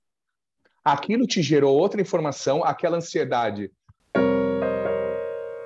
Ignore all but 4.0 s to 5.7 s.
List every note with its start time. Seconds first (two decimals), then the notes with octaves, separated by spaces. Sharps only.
4.15 F2 C3 G3 C4 A#4 C#5
4.62 C5 D#5
4.85 A#4 C#5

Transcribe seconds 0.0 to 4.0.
Aquilo te gerou outra informação, aquela ansiedade